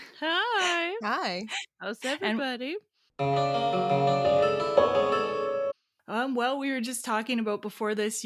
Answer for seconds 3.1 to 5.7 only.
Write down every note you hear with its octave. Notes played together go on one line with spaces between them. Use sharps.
C#3
D4
A#3
F#3
C#3
D4
G#3 D5
A4
E4
B3 C#5
G#3
A4